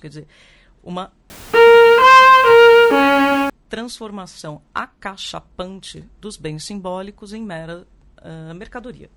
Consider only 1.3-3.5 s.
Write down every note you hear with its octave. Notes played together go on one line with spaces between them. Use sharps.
A#4
C5
A#4
C#4